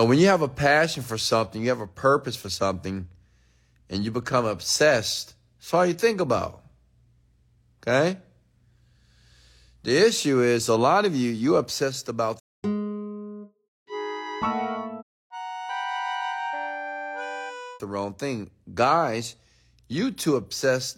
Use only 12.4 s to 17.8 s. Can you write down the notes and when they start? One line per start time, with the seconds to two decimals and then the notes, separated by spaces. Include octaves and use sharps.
12.64 G#3
13.89 D#4 F#4 G#4 B5
14.42 A3 A#3 A#4 D#5 F#5 A5 C#6 E6
15.33 F#5 A#5
15.69 G5 B5
16.53 D4
17.15 B4